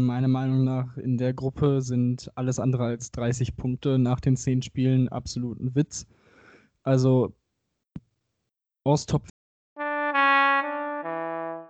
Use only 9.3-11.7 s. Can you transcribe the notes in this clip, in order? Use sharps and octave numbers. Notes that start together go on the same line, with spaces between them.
D4
C#4
D4
E3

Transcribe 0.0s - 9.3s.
meiner Meinung nach in der Gruppe sind alles andere als 30 Punkte nach den 10 Spielen absolut ein Witz. Also aus Top